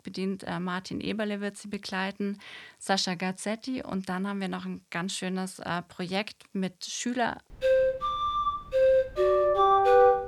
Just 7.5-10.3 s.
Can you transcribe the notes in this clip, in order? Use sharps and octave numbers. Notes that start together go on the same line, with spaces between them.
C5
D6
C5
F#4 D5
G4 D6
B4